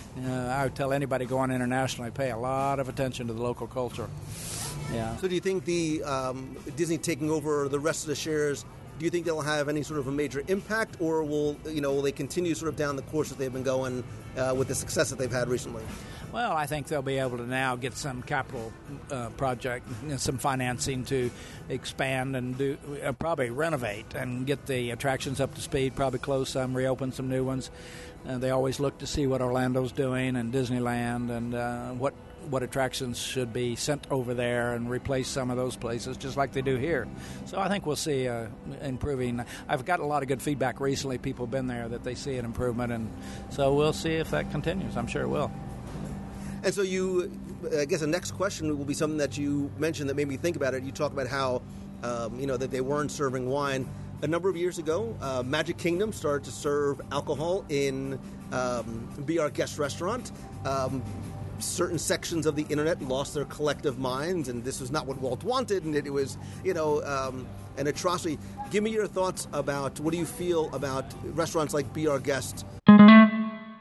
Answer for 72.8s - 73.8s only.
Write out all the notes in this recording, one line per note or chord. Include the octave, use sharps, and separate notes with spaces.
G#3
G#3
A3